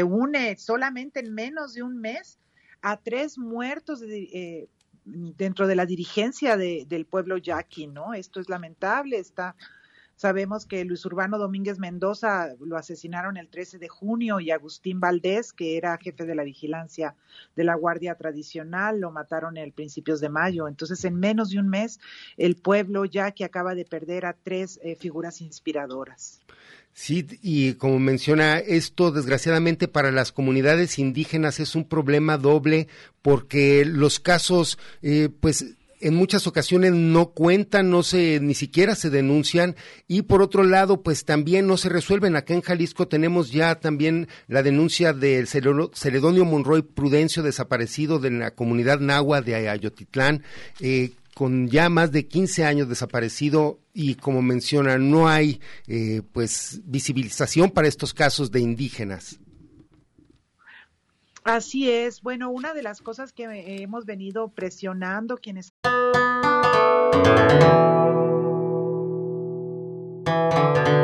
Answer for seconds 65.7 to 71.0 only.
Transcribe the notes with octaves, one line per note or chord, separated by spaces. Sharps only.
B3
B3
D4
B3
A3
F#2
A2
B2
D3
E3
E3
D3 E3
B2
D3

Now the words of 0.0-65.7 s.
une solamente en menos de un mes a tres muertos eh, dentro de la dirigencia del pueblo yaqui, ¿no? Esto es lamentable, está Sabemos que Luis Urbano Domínguez Mendoza lo asesinaron el 13 de junio y Agustín Valdés, que era jefe de la vigilancia de la Guardia Tradicional, lo mataron el principios de mayo. Entonces, en menos de un mes, el pueblo ya que acaba de perder a tres eh, figuras inspiradoras. Sí, y como menciona, esto desgraciadamente para las comunidades indígenas es un problema doble porque los casos, eh, pues en muchas ocasiones no cuentan, no se, ni siquiera se denuncian y por otro lado, pues también no se resuelven. Acá en Jalisco tenemos ya también la denuncia del Celedonio Monroy Prudencio desaparecido de la comunidad nahua de Ayotitlán, eh, con ya más de 15 años desaparecido y como menciona, no hay eh, pues visibilización para estos casos de indígenas. Así es. Bueno, una de las cosas que hemos venido presionando quienes